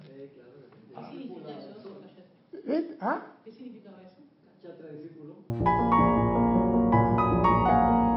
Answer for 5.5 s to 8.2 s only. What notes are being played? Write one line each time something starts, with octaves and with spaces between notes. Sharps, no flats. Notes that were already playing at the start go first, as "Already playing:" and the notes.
Already playing: A#2
A#1
G#5 B5
A#3
A#5 C#6
A#1
A#2
A#3
F#3
A#3
A#2 G#5 B5
F#3
B5 D#6
A#1
A#5 C#6
A#2
F#5
A#3 F5 G#5
A#3